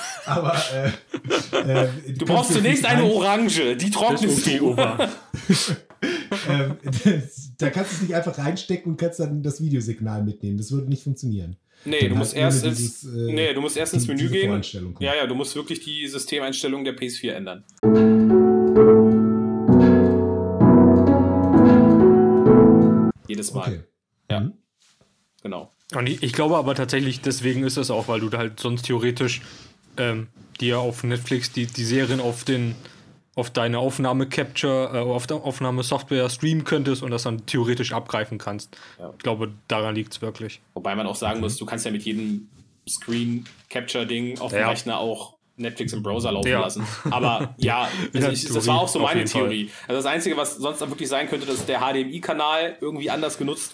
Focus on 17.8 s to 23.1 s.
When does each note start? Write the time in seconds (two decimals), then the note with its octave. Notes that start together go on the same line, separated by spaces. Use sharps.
17.83 A2 A3 A4
18.30 F#4
18.76 A2 A3 A4
19.68 F#2 F#3 B3
20.60 F#2 F#3 B3 E4
21.07 C#4
21.53 A2 E3 B3 E4
22.00 F#4
22.46 A2 E3 B3 A4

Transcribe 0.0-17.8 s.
aber äh, äh, Du brauchst zunächst eine Orange, die trocknest okay, du. Opa. Ähm, das, da kannst du es nicht einfach reinstecken und kannst dann das Videosignal mitnehmen. Das würde nicht funktionieren. Nee, Dann du musst erst nur ins, dieses, äh, nee, du musst erst ins die- Menü gehen. Ja, ja, du musst wirklich die Systemeinstellung der PS4 ändern.